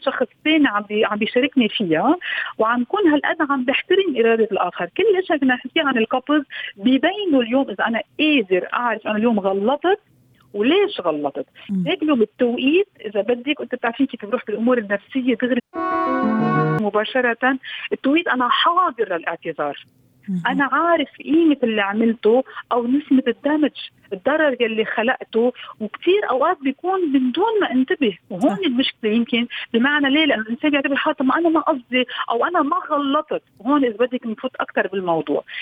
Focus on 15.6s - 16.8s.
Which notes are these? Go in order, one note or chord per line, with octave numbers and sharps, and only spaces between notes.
E4 F#4
E4
C4
A3
D#3 F#4
D#3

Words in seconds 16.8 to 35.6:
مباشرة. التوقيت أنا حاضر للإعتذار. أنا عارف قيمة اللي عملته أو نسبه الدمج الضرر يلي خلقته وكثير أوقات بيكون من دون ما انتبه. وهون. المشكلة يمكن بمعنى ليه؟ لأنه الإنسان بيعتبر حاله ما أنا ما قصدي أو أنا ما غلطت. وهون إذا بدك نفوت أكثر بالموضوع.